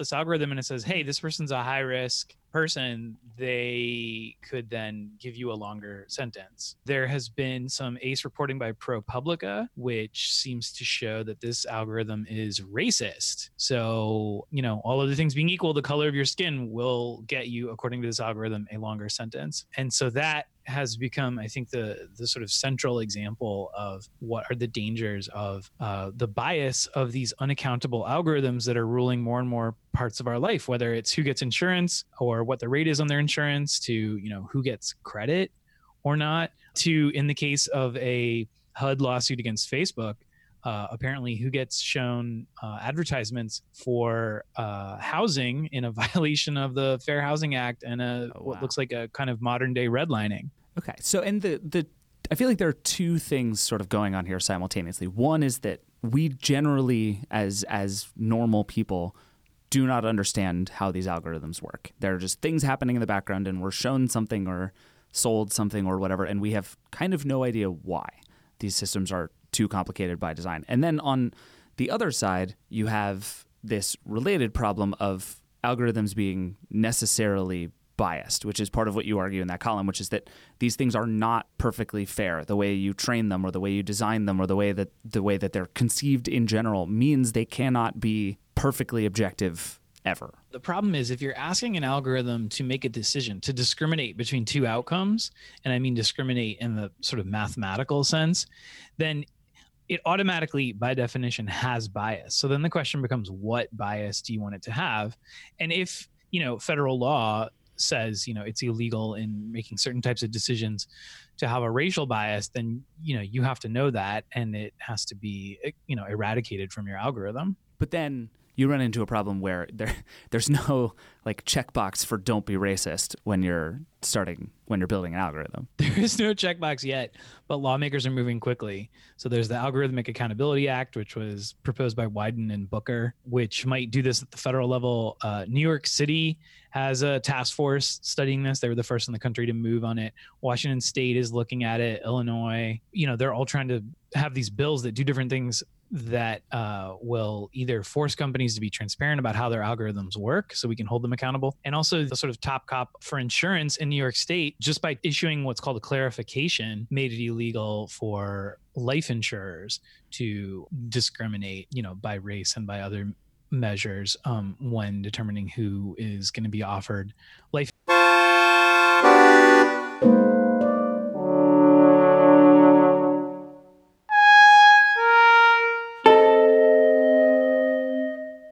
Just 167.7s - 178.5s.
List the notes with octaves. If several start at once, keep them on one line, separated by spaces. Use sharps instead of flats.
F4 C5 A5 C#6
B3 D4 F#4 G4 B4 D5
G#3 A#3 B3 D#4 B4 C5
D5
D3 F#3 D4
G#5
A#4
C4 A4 D#5